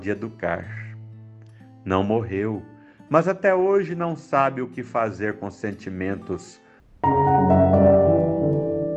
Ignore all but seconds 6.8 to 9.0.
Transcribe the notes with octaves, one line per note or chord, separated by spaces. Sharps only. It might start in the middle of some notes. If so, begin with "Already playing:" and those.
C#3 A#5
F#5
F#2
E5
G3 D5
E3
D3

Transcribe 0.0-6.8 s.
de educar. Não morreu, mas até hoje não sabe o que fazer com sentimentos